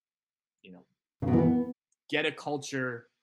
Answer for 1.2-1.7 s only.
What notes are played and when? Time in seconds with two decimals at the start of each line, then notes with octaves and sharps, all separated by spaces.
1.22 C#3
1.28 B2
1.33 E3
1.38 B3